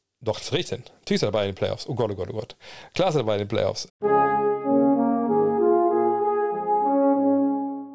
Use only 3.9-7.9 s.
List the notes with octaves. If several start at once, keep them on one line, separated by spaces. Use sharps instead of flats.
F2 C#3 G#3 G#4
D#2 C#3 A#3 C#4
A#3
G#2 D#3 A#3 G#4
F4
A#2 A#3 G#4
G#4
F2 F3 G#3 G#4
C#4
G#2 G#3 C#4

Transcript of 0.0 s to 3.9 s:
doch, das riecht denn. Natürlich ist er dabei in den Playoffs. Oh Gott, oh Gott, oh Gott. Klar ist er dabei in den Playoffs.